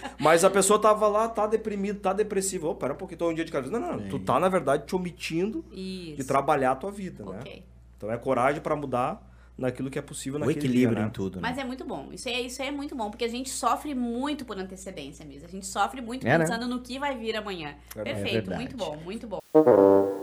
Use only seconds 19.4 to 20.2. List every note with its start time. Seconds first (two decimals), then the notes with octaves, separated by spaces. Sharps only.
19.55 D#3
19.66 B2
19.72 G#2
19.77 G2